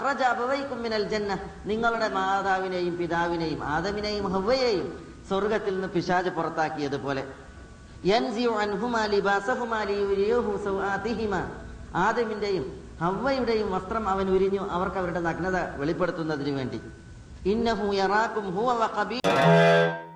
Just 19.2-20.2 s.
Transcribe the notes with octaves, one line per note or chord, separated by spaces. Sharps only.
F#2
A#2
C3
E2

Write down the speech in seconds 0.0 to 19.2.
അബവൈക്കും മിനൽ ജന്ന. നിങ്ങളുടെ മാതാവിനെയും പിതാവിനെയും ആദമിനെയും ഹവ്വയെയും സ്വർഗത്തിൽ നിന്ന് പിശാജ് പുറത്താക്കിയതുപോലെ. ആദമിന്റെയും ഹവ്വയുടെയും വസ്ത്രം അവൻ ഉരിഞ്ഞു അവർക്ക് അവരുടെ നഗ്നത വെളിപ്പെടുത്തുന്നതിന് വേണ്ടി.